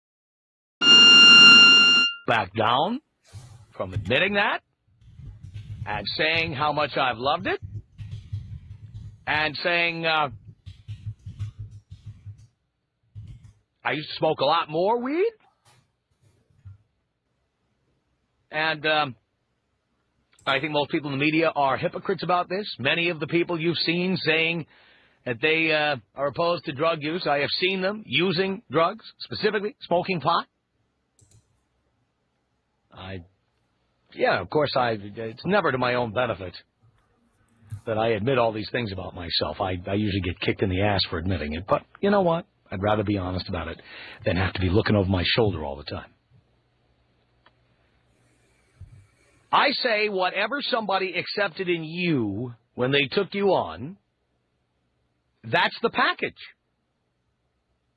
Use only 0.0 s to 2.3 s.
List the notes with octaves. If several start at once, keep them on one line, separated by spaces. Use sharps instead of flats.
F6